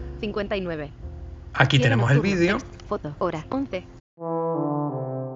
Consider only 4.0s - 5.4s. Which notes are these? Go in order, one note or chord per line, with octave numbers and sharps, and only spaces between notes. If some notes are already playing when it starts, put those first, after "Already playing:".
E3
D3
C3